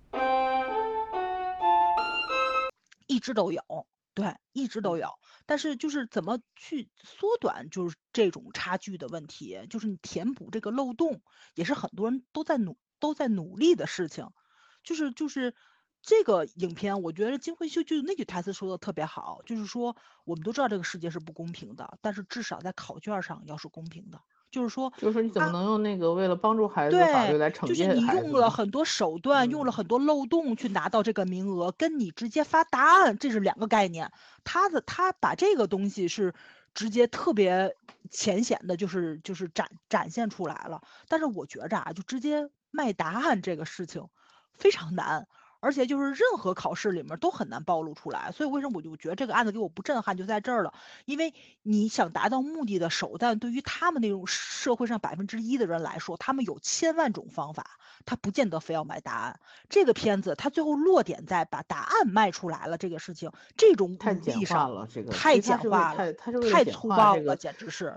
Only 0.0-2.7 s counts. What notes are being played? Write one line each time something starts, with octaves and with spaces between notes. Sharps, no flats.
C4 G5
A4
F#4
F4 A5
F6
C5 E6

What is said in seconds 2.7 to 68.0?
一直都有，对，一直都有。但是就是怎么去缩短就是这种差距的问题，就是你填补这个漏洞，也是很多人都在努都在努力的事情，就是就是。这个影片，我觉得金惠秀就那句台词说的特别好，就是说我们都知道这个世界是不公平的，但是至少在考卷上要是公平的。就是说，就是说你怎么能用那个为了帮助孩子法律来惩戒就是你用了很多手段，用了很多漏洞去拿到这个名额，跟你直接发答案这是两个概念。他的他把这个东西是直接特别浅显的，就是就是展展现出来了。但是我觉着啊，就直接卖答案这个事情非常难。而且就是任何考试里面都很难暴露出来，所以为什么我就觉得这个案子给我不震撼就在这儿了？因为你想达到目的的手段，对于他们那种社会上百分之一的人来说，他们有千万种方法，他不见得非要买答案。这个片子他最后落点在把答案卖出来了这个事情，这种太简化了，这个太简化了，太太粗暴了，简直是。